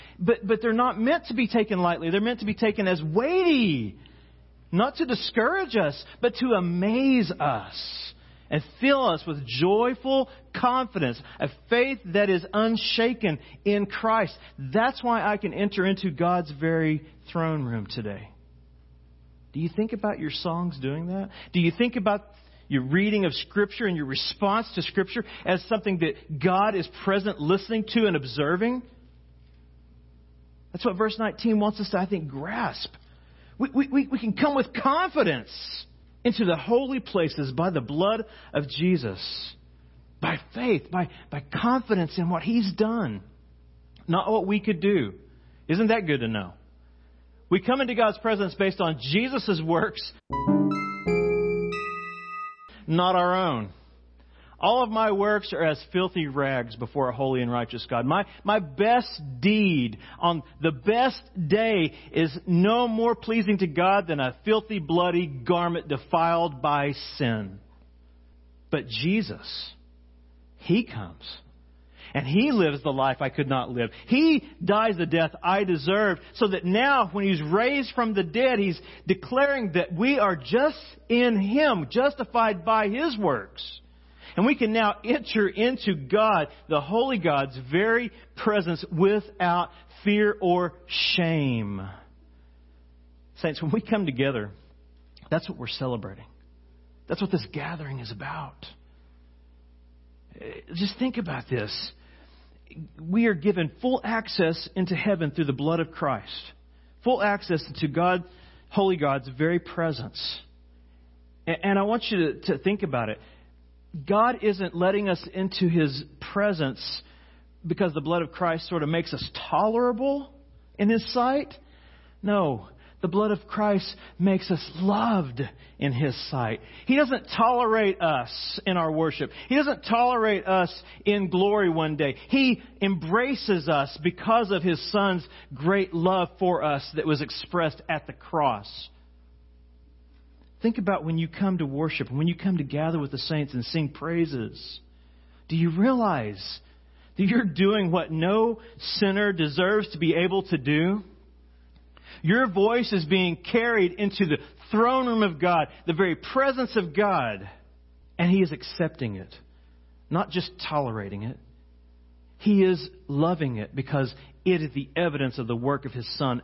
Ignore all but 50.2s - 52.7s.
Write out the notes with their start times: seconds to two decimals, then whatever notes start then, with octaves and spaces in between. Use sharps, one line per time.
50.30 B1 C#3 B5
50.46 D3 G3 D4 D#4
50.71 E6 C7
51.06 C2 F3 G#4 D7
51.72 D#6 B6 E7